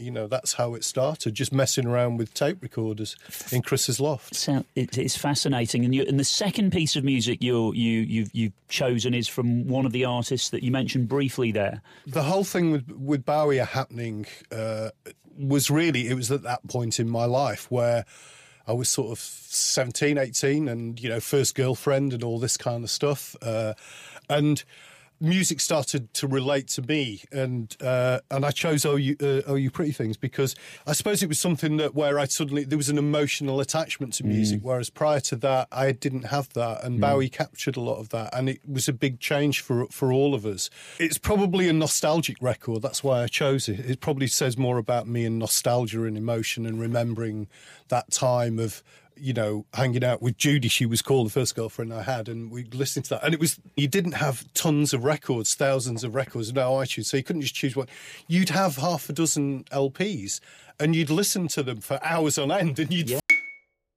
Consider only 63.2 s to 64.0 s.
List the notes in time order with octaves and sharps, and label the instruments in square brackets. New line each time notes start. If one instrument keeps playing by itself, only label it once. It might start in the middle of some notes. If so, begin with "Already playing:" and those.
[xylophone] C#7